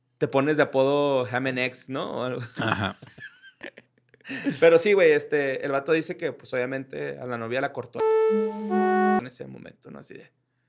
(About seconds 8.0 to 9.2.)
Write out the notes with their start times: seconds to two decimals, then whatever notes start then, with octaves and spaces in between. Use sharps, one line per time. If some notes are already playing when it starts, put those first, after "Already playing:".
Already playing: A4
8.30 G#3
8.71 G#3 F#4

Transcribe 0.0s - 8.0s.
te pones de apodo X, ¿no? O algo. Ajá. Pero sí, güey, este, el vato dice que, pues, obviamente, a la novia la cortó